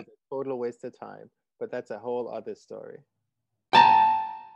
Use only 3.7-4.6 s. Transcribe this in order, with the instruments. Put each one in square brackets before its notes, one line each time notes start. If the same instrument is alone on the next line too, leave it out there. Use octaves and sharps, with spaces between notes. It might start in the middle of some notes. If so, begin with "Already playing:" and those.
[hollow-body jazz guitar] G5 A5 A#5